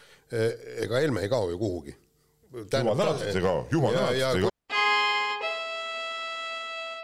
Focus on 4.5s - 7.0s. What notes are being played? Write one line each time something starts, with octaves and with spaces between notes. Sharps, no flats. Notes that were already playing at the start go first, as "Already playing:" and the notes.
G#4 C6
E5